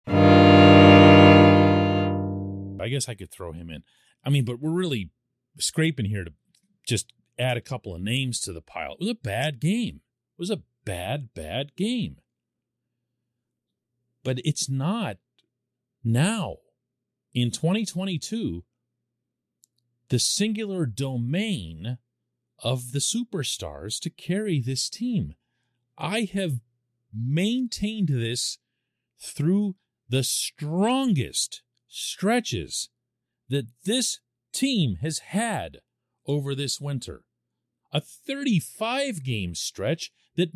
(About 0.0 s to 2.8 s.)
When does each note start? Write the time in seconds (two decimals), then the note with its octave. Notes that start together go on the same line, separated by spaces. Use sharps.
0.10 G2 D#3 F4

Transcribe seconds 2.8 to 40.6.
I guess I could throw him in. I mean, but we're really scraping here to just add a couple of names to the pile. It was a bad game. Was a bad, bad game. But it's not now in 2022 the singular domain of the superstars to carry this team. I have maintained this through the strongest stretches that this team has had over this winter. A 35 game stretch that